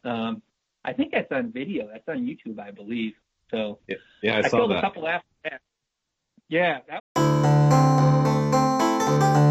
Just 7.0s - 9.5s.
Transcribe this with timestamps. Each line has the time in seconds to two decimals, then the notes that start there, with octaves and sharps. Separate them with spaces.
7.16 D2 E4
7.44 D3
7.71 C4
7.98 D2
8.25 A3
8.53 C4
8.80 A3 E4
9.00 A4
9.07 D2
9.21 G4
9.35 D3